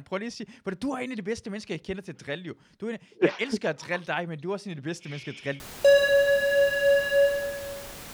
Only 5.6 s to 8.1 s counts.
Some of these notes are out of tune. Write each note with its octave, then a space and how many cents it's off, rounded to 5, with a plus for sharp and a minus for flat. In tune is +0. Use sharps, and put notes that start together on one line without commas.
C#5 +20